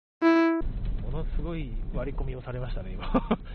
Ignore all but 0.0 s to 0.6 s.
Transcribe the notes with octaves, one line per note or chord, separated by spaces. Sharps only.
E4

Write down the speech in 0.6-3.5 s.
ものすごい割り込みをされましたね、今。